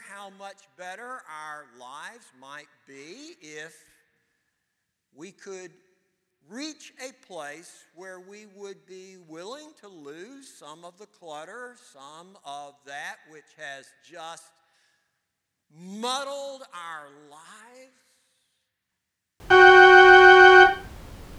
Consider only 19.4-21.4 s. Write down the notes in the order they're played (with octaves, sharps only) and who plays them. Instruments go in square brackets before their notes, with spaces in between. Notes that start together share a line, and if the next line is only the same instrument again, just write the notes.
[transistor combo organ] F#4 G5